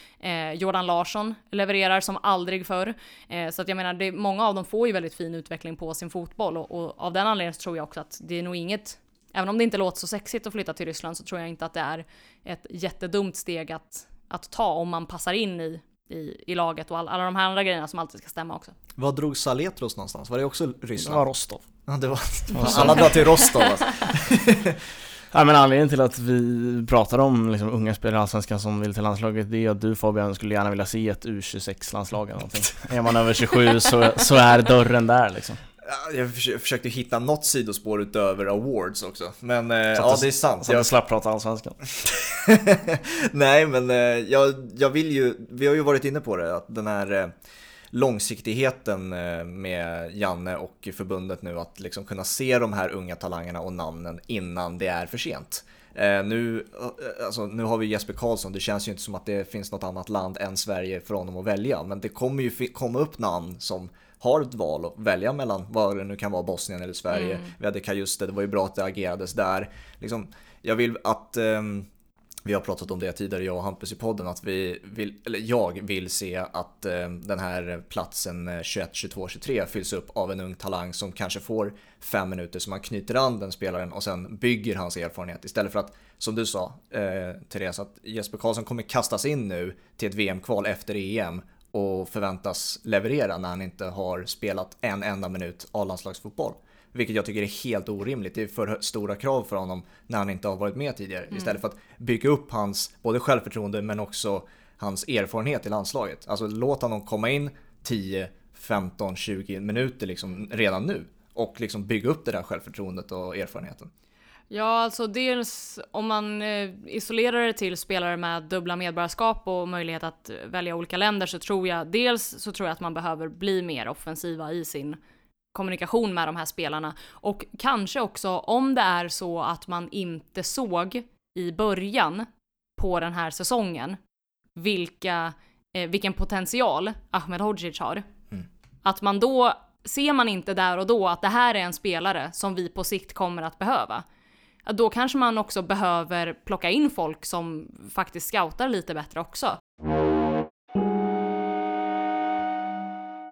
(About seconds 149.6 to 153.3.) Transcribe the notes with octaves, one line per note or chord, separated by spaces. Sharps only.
D#2
G3 G#3 D#4 F4 G#4 F#5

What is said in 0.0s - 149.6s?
Eh, Jordan Larsson levererar som aldrig förr. Så att jag menar, det, många av dem får ju väldigt fin utveckling på sin fotboll och, och av den anledningen så tror jag också att det är nog inget Även om det inte låter så sexigt att flytta till Ryssland så tror jag inte att det är ett jättedumt steg att, att ta om man passar in i, i, i laget och all, alla de här andra grejerna som alltid ska stämma också. vad drog Saletros någonstans? Var det också Det Ryssland? var Rostov. Ja, det var, alla drar till Rostov alltså. Ja, men anledningen till att vi pratar om liksom, unga spelare i Allsvenskan som vill till landslaget det är att du Fabian skulle gärna vilja se ett U26-landslag eller någonting. är man över 27 så, så är dörren där liksom. Ja, Jag försö- försökte hitta något sidospår utöver awards också, men eh, ja det är sant. Så att Jag, du slapp prata Allsvenskan. Nej, men eh, jag, jag vill ju, vi har ju varit inne på det, att den här eh, långsiktigheten eh, med Janne och förbundet nu, att liksom kunna se de här unga talangerna och namnen innan det är för sent. Eh, nu, eh, alltså, nu har vi Jesper Karlsson, det känns ju inte som att det finns något annat land än Sverige för honom att välja, men det kommer ju komma upp namn som har ett val att välja mellan vad det nu kan vara, Bosnien eller Sverige. Vi hade Kajuste, det var ju bra att det agerades där. Liksom, jag vill att ehm, vi har pratat om det tidigare, jag och Hampus i podden, att vi vill, eller jag vill se att eh, den här platsen 21, 22, 23 fylls upp av en ung talang som kanske får fem minuter så man knyter an den spelaren och sen bygger hans erfarenhet istället för att, som du sa eh, Therese, att Jesper Karlsson kommer kastas in nu till ett VM-kval efter EM och förväntas leverera när han inte har spelat en enda minut A-landslagsfotboll. Vilket jag tycker är helt orimligt. Det är för stora krav för honom när han inte har varit med tidigare. Istället för att bygga upp hans både självförtroende men också hans erfarenhet i landslaget. Alltså låt honom komma in 10, 15, 20 minuter liksom redan nu. Och liksom bygga upp det där självförtroendet och erfarenheten. Ja, alltså dels om man eh, isolerar det till spelare med dubbla medborgarskap och möjlighet att välja olika länder så tror jag dels så tror jag att man behöver bli mer offensiva i sin kommunikation med de här spelarna. Och kanske också om det är så att man inte såg i början på den här säsongen vilka, eh, vilken potential Ahmed Hodzic har. Mm. Att man då, ser man inte där och då att det här är en spelare som vi på sikt kommer att behöva. Då kanske man också behöver plocka in folk som faktiskt scoutar lite bättre också.